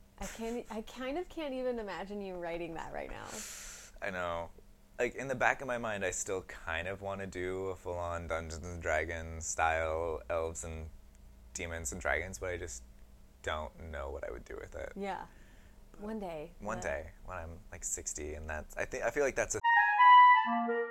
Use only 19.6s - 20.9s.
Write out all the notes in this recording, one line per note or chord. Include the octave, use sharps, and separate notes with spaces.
A#5
G#5
B5
A5
A#3
A#4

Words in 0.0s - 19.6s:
I can't I kind of can't even imagine you writing that right now. I know. Like in the back of my mind, I still kind of want to do a full-on Dungeons and Dragons style elves and demons and dragons, but I just don't know what I would do with it. Yeah. One day. One day when I'm like 60, and that's I think I feel like that's the